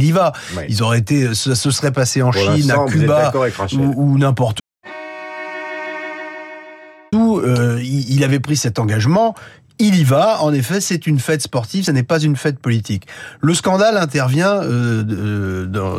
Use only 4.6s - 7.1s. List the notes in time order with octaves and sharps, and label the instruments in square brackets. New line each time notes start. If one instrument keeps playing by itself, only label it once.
[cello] D#4 F#4